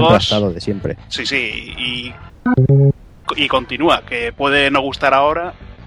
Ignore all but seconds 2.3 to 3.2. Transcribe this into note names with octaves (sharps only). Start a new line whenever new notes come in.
B3
C3
C#3